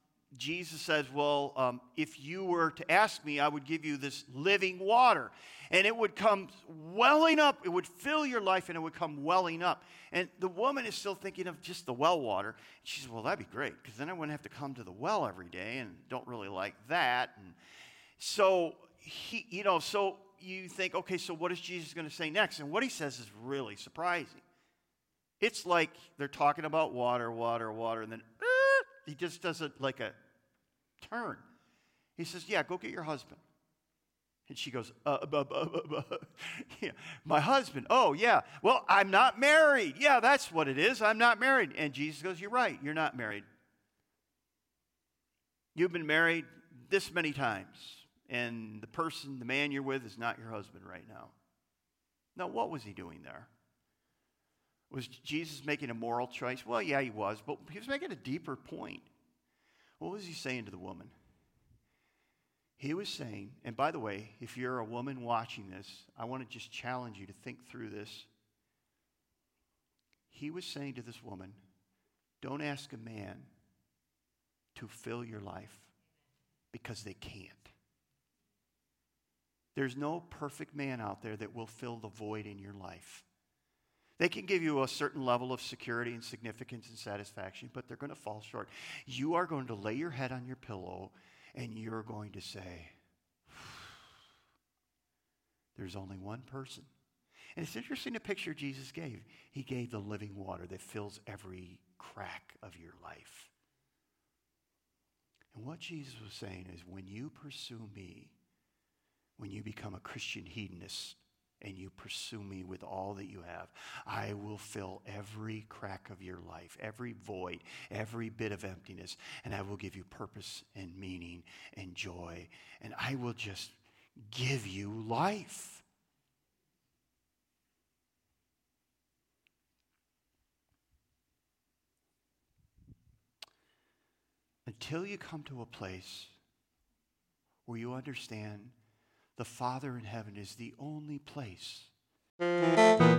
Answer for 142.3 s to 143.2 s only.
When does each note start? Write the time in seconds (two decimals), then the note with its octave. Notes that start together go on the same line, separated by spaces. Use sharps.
142.40 F3
142.61 E3
142.77 A3
143.00 A#2 E3 B3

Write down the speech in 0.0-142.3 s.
Jesus says, Well, um, if you were to ask me, I would give you this living water. And it would come welling up. It would fill your life and it would come welling up. And the woman is still thinking of just the well water. She says, Well, that'd be great because then I wouldn't have to come to the well every day and don't really like that. And so, he, you know, so you think, okay, so what is Jesus going to say next? And what he says is really surprising. It's like they're talking about water, water, water, and then he just does it like a turn. He says, Yeah, go get your husband. And she goes, uh, buh, buh, buh, yeah, My husband. Oh, yeah. Well, I'm not married. Yeah, that's what it is. I'm not married. And Jesus goes, You're right. You're not married. You've been married this many times, and the person, the man you're with, is not your husband right now. Now, what was he doing there? Was Jesus making a moral choice? Well, yeah, he was, but he was making a deeper point. What was he saying to the woman? He was saying, and by the way, if you're a woman watching this, I want to just challenge you to think through this. He was saying to this woman, don't ask a man to fill your life because they can't. There's no perfect man out there that will fill the void in your life. They can give you a certain level of security and significance and satisfaction, but they're going to fall short. You are going to lay your head on your pillow and you're going to say, There's only one person. And it's interesting the picture Jesus gave. He gave the living water that fills every crack of your life. And what Jesus was saying is when you pursue me, when you become a Christian hedonist, and you pursue me with all that you have, I will fill every crack of your life, every void, every bit of emptiness, and I will give you purpose and meaning and joy, and I will just give you life. Until you come to a place where you understand the Father in heaven is the only place